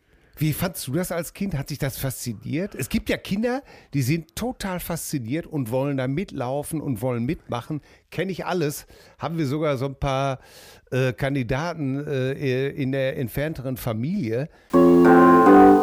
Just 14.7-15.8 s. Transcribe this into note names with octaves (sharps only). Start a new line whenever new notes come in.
F2 C#5
A2 C4
G2 B3